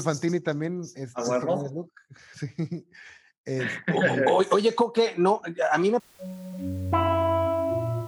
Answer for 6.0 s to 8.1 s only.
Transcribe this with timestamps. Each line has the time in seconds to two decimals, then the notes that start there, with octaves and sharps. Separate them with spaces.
6.20 F#3
6.61 F#2
6.93 E4
7.71 A#2